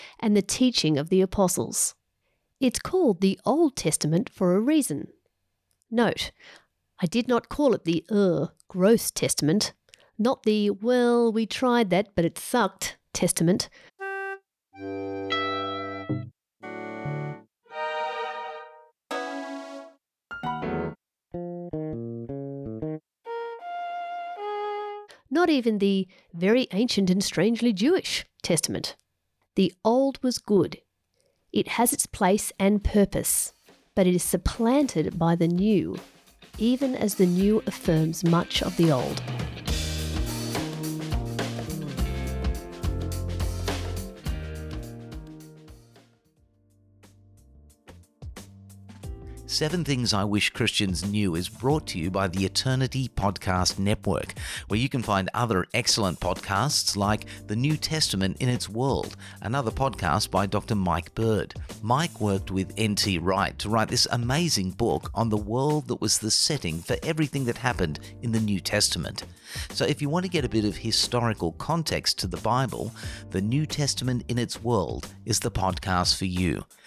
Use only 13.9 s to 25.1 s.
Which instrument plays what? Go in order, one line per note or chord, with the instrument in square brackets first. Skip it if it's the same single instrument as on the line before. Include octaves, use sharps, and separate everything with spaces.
[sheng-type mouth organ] G4
[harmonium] G2 G5
[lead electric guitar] E5
[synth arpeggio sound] G#2 C3
[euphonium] A2 [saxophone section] F#3 D4 F#4
[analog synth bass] D3
[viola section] A#4 B4 D#5 G5 A#5
[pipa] B3 E4 [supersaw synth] C#4
[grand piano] F6
[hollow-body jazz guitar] D#2 B5 [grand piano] F#5
[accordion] E2 [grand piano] F#3 A3 B3
[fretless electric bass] F3
D#3
A#2
C#3
A2
D#3
[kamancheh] A#4
F5
G#4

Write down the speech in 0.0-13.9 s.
and the teaching of the apostles. It's called the Old Testament for a reason. Note, I did not call it the er, gross testament, not the well, we tried that but it sucked testament,